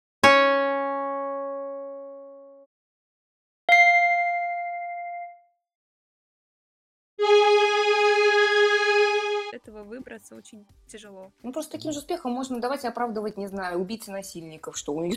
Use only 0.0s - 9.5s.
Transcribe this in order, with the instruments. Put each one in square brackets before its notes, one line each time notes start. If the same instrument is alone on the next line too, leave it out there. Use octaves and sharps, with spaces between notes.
[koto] C#4 C#5
[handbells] F5 C7
[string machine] G#4 G#5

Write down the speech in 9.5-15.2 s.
этого выбраться очень тяжело. Ну, просто таким же успехом можно давать оправдывать, не знаю, убийцы насильников, что у них